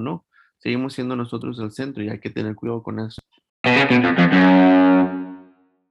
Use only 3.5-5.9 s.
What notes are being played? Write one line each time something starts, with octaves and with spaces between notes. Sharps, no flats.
B2
C#3
B2
F2
F2
F#2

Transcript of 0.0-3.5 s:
no, seguimos siendo nosotros el centro y hay que tener cuidado con eso.